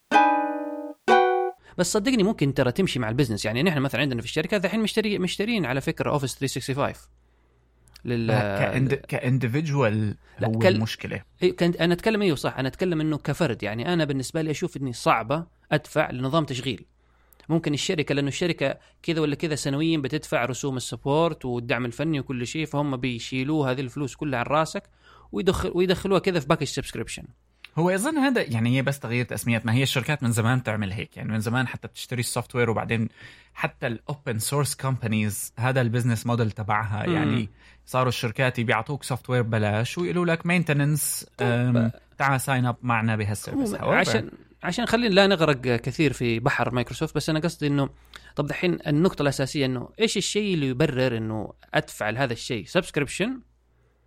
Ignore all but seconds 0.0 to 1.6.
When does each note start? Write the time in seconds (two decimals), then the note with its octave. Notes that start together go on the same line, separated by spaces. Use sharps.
0.11 D4 D#4 B4 G#5
1.08 F#4 B4 F#5 G5